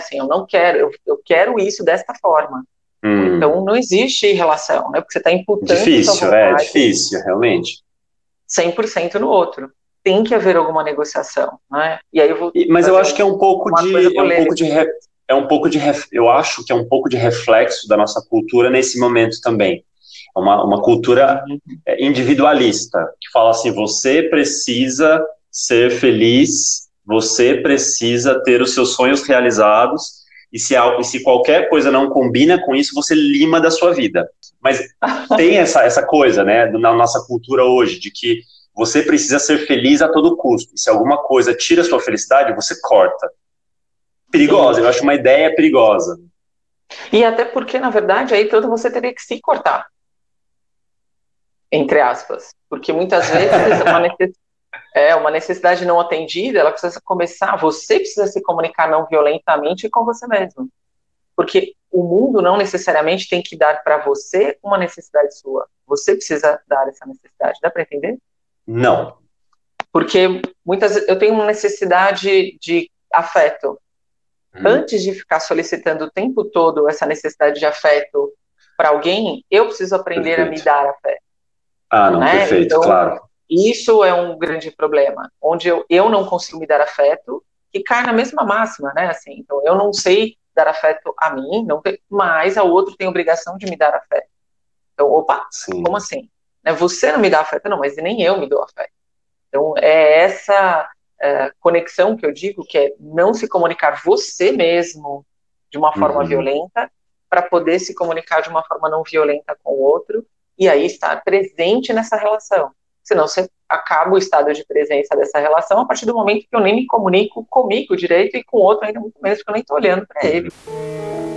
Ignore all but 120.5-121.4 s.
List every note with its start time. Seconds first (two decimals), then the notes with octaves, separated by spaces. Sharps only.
120.67 D#3 A4
120.98 G#4
121.13 E4